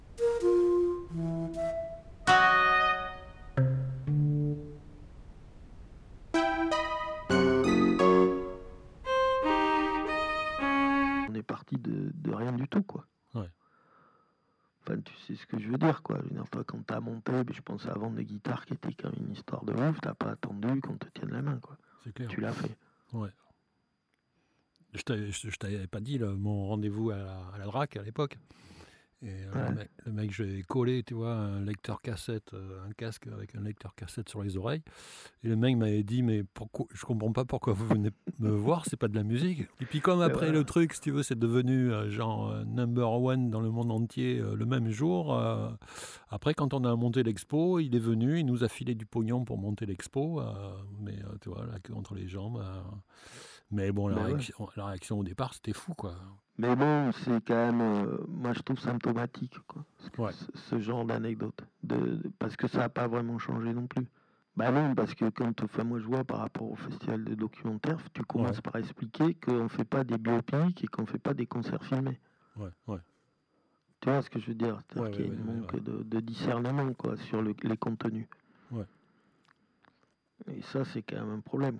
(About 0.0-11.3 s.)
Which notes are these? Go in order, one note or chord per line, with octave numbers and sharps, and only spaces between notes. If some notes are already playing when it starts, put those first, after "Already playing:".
A#4
F4
E3
E5
F#3 F#4 D#5
C3
D3
E4 G5
D#5 B5
F#2 C3 F#6 C#7
F#1 D#6 B6
F#2 C#5
C5
D#4 G4
D#5
C#4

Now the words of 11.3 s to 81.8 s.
on est parti de, de rien du tout, quoi. Enfin, tu sais ce que je veux dire, quoi. Dire, toi, quand t'as monté, je pensais à vendre des guitares qui étaient quand même une histoire de ouf, t'as pas attendu qu'on te tienne la main, quoi. C'est clair. Tu l'as fait. Ouais. Je t'avais, je, je t'avais pas dit le- mon rendez-vous à la, à la DRAC à l'époque. Et euh, Ouais. le, mec, le mec, j'ai collé, tu vois, un lecteur cassette, euh, un casque avec un lecteur cassette sur les oreilles. Et le mec m'avait dit, mais pourquoi, je comprends pas pourquoi vous venez me voir, c'est pas de la musique. Et puis comme après voilà. le truc, si tu veux, c'est devenu euh, genre euh, number one dans le monde entier le même jour. après, quand on a monté l'expo, il est venu, il nous a filé du pognon pour monter l'expo. mais tu vois, la queue entre les jambes. mais bon, la, Bah ouais. réaction, la réaction au départ, c'était fou, quoi. Mais bon, c'est quand même, euh, moi je trouve symptomatique, quoi. Ouais. ce, genre d'anecdote. De, de- parce que ça n'a pas vraiment changé non plus. Bah non, parce que quand, enfin moi je vois par rapport au festival de documentaire, tu commences Ouais. par expliquer qu'on ne fait pas des biopics et qu'on ne fait pas des concerts filmés. Ouais, ouais. Tu vois ce que je veux dire? C'est-à-dire Ouais, qu'il y a ouais, un ouais, manque de discernement quoi, sur le- les contenus. Ouais. Et ça, c'est quand même un problème.